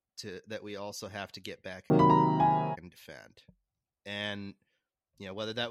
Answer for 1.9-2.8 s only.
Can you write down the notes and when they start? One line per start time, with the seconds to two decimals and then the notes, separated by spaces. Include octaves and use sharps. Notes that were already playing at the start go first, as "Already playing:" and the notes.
Already playing: C3 D#3 F#3 A#3
1.99 B5
2.10 A#5
2.40 G#5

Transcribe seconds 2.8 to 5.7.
and defend. And you know, whether that